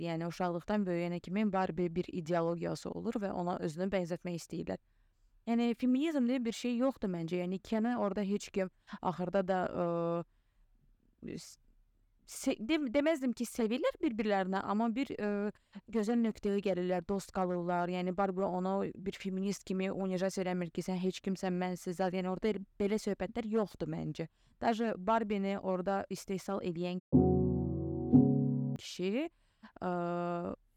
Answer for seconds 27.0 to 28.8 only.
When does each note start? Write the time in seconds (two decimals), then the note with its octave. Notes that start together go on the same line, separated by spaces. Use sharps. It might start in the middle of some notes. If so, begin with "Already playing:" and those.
27.12 E2 C#3 F#3 B3
28.12 C#3 G#3 B3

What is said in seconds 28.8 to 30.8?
kişi ə,